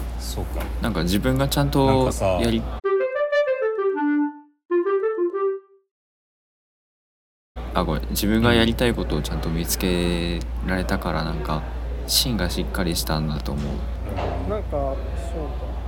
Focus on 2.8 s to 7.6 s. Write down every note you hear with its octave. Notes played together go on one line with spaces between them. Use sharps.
G4
C5
D5
D5
C5
A4
G4
D4
F4
G4
A4
F4
G4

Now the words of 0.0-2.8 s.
そうか。なんか自分がちゃんとやり